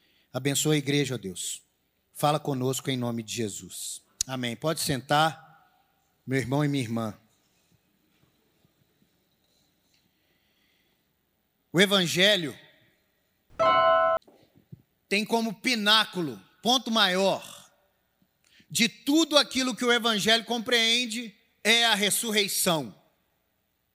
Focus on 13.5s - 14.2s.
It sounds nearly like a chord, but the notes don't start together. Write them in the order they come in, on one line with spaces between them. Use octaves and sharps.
E5 C6 F#5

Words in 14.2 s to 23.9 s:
tem como pináculo, ponto maior, de tudo aquilo que o Evangelho compreende é a ressurreição.